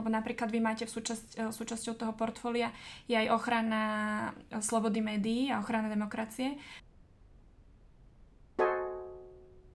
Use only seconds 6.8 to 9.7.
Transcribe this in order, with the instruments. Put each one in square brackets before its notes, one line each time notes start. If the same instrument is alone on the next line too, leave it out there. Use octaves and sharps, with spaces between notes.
[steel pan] F#4 A4 C5 D#5 G#5